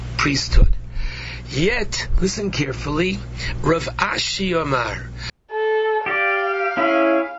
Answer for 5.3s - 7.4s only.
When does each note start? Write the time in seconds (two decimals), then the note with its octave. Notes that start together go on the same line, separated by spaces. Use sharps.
5.51 A4
6.06 G4 D5 F5
6.77 C#4 E4 G#4